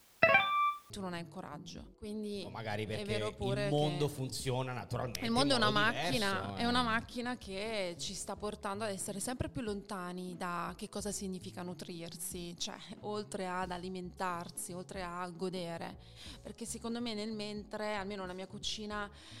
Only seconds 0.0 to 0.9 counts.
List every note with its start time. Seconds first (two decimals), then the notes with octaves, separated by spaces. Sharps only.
0.23 E5
0.29 C#5
0.34 G5
0.40 D6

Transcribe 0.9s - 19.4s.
tu non hai il coraggio. Quindi o magari perché il mondo funziona naturalmente. Il mondo è una macchina, diverso, è una macchina che ci sta portando ad essere sempre più lontani da che cosa significa nutrirsi, cioè oltre ad alimentarsi, oltre a godere. Perché secondo me nel mentre, almeno la mia cucina